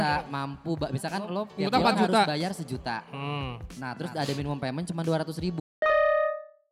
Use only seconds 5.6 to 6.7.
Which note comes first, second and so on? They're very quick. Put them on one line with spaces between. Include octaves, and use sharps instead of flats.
D#5 D#6 D5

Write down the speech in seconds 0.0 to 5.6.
bisa mampu, misalkan lo tiap bulan 4 harus juta. bayar sejuta. Hmm. Nah, terus ada minimum payment cuma 200 ribu.